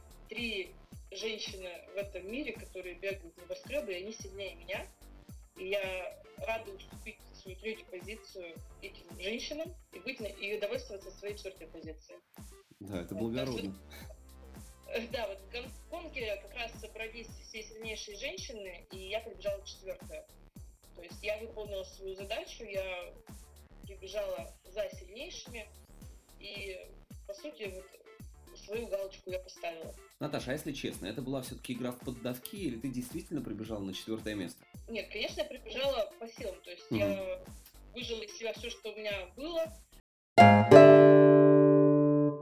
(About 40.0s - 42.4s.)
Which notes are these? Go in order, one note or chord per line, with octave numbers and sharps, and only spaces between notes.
G#2 F5
D3 G4 D5 E5